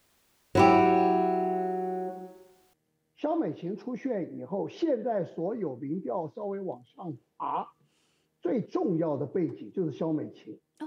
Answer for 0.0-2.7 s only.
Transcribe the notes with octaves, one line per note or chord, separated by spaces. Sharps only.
F#3 E4 G4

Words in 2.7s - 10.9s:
萧美琴出现以后，现在所有民调稍微往上爬。最重要的背景就是肖美琴。